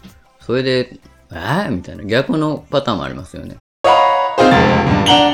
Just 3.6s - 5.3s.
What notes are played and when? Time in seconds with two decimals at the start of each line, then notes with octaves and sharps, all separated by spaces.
3.84 C#5 D#5 F5 F#5 A#5 B5
4.38 C4 D#4 F4 G#4 C5
4.51 F1 C#2 A6
4.86 C#2 G2
5.06 D4 F#5 A#5 F#7 G7